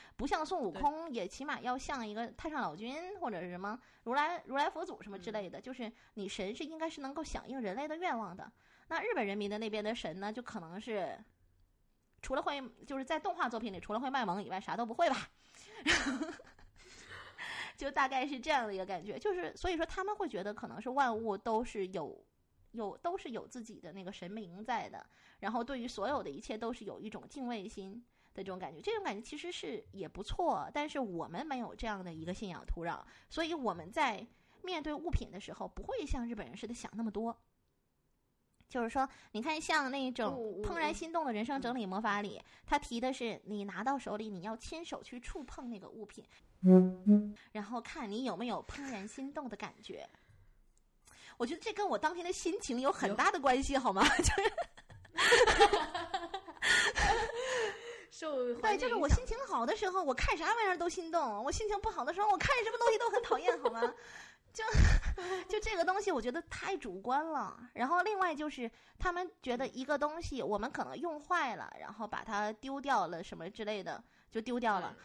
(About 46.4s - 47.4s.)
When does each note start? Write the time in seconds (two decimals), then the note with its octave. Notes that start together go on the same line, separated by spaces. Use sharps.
46.63 F#3
47.06 G#3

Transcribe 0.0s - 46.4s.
不像孙悟空，也起码要像一个太上老君或者是什么如来如来佛祖什么之类的，就是你神是应该是能够响应人类的愿望的。那日本人民的那边的神呢，就可能是除了会就是在动画作品里除了会卖萌以外，啥都不会吧？就大概是这样的一个感觉，就是所以说他们会觉得可能是万物都是有有都是有自己的那个神明在的，然后对于所有的一切都是有一种敬畏心的这种感觉，这种感觉其实是也不错，但是我们没有这样的一个信仰土壤，所以我们在面对物品的时候不会像日本人似的想那么多。就是说，你看，像那种《怦然心动的人生整理魔法》里，他提的是你拿到手里，你要亲手去触碰那个物品，